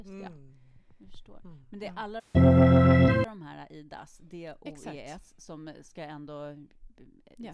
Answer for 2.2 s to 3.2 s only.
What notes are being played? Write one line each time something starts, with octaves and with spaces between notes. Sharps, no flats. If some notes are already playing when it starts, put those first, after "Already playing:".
F2 C3 F3 C4 E5
A2 C5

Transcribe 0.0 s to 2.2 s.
just det. Mm. Jag förstår. Mm. Men det är Ja. alla